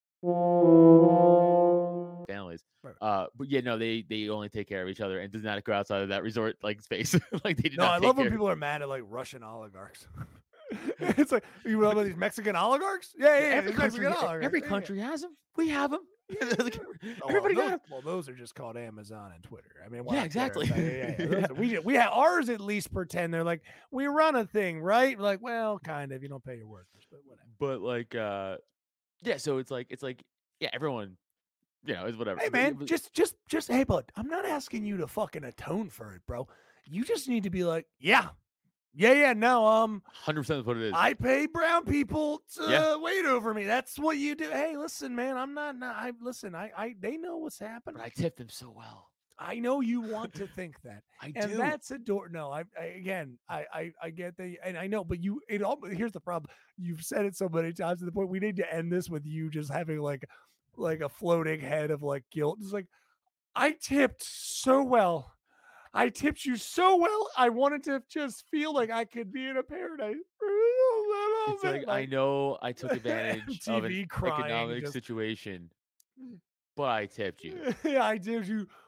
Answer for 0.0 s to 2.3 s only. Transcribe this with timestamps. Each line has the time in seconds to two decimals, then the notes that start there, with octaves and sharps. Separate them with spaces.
0.25 F3
0.62 E3
0.99 F3